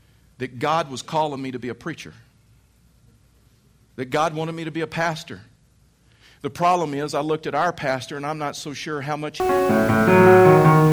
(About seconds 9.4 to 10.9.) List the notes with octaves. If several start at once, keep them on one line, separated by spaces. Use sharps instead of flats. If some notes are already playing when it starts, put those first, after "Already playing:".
Already playing: F#4
C#4
A2
A2
F#3
F#4
D#3
D#3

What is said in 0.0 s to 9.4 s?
that God was calling me to be a preacher, that God wanted me to be a pastor. The problem is, I looked at our pastor and I'm not so sure how much